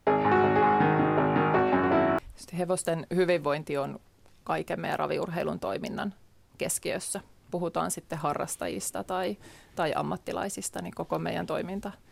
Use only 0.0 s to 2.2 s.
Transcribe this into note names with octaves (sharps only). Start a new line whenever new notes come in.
G#1 G#4
G#2
F#4
G#1
G#4
G#2
D#3
D#3
G#1
D#3
G#1 F#4
F#2
F#4
G#1 E4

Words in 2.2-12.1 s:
Sitten hevosten hyvinvointi on kaiken meidän raviurheilun toiminnan keskiössä. Puhutaan sitten harrastajista tai, tai ammattilaisista, niin koko meidän toiminta